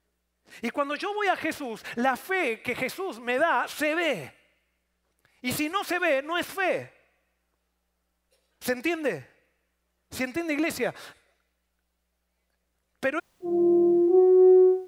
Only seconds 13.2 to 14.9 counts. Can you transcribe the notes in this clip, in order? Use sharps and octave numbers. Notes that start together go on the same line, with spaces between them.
G#2 D#3 G3 F4
F#4